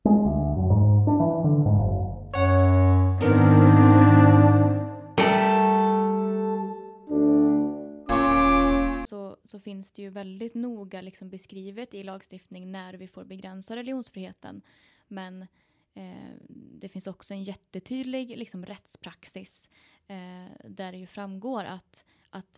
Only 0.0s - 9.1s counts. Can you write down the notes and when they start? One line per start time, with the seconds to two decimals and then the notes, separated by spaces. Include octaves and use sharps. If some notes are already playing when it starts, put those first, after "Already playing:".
0.05 G#3
0.25 D2
0.57 F#2
0.70 G#2
1.07 D4
1.20 E3
1.44 D3
1.66 G#2
1.78 F#1
2.34 F#2 C#5 F#5
3.21 G#2 D#3 B3 C4 D4 A#4
5.18 G3 A3 G4 A4 A#4
7.10 D2 D4
8.09 E1 A#2 C#4 C#6 D6